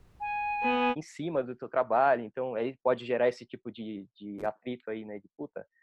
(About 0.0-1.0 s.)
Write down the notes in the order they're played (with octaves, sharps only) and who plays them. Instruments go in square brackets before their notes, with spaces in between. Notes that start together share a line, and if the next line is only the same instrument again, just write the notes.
[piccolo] G#5
[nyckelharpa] B3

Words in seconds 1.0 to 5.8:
em cima do teu trabalho. Então aí pode gerar esse tipo de, de atrito aí, né? De puta,